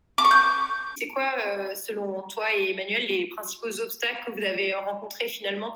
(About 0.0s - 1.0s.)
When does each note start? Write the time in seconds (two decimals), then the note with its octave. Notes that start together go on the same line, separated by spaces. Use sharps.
0.18 D6
0.25 C#6
0.31 G6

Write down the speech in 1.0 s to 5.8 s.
C'est quoi, euh, selon toi et Emmanuel, les principaux obstacles que vous avez rencontrés finalement